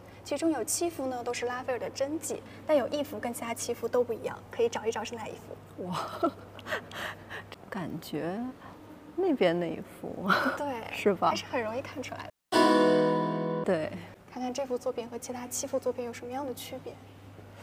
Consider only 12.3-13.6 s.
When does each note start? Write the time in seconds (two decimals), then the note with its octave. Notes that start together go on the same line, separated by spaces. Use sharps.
12.52 G#2 E3 B3 D#4 F#4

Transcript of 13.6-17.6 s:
对，看看这幅作品和其他七幅作品有什么样的区别？